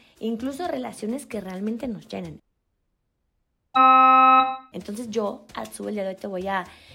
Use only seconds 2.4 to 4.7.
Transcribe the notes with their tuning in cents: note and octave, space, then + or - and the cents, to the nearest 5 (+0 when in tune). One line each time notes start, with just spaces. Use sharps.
C4 +0 E6 -40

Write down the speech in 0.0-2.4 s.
incluso relaciones que realmente nos llenan.